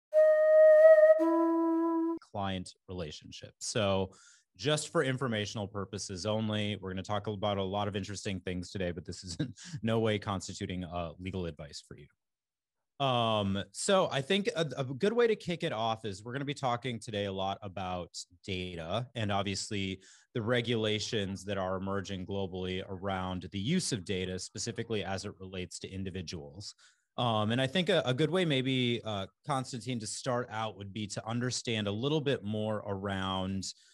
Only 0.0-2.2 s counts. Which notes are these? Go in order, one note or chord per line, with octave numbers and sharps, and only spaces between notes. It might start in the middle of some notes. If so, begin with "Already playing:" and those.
D#5
E4